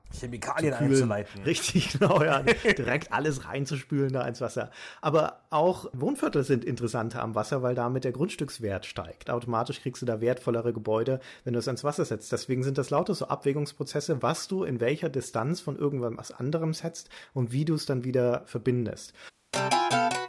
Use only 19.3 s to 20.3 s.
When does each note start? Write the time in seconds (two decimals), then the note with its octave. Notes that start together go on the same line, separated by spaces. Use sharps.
19.54 C3 G3 A4
19.71 E4 F4 G5 G#5
19.91 B3 G4 A4 F5
20.11 F#4 B4